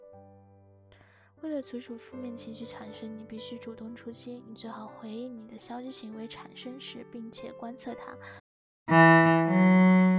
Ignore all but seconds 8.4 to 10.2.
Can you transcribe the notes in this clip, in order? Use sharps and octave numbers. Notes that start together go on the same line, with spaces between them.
E3
F#3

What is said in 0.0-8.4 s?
为了阻止负面情绪产生，你必须主动出击。你最好回应你的消极行为产生时，并且观测它。